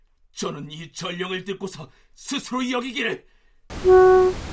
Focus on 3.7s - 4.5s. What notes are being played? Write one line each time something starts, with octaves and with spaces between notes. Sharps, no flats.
F#4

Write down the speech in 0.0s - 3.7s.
저는 이 전령을 듣고서 스스로 여기기를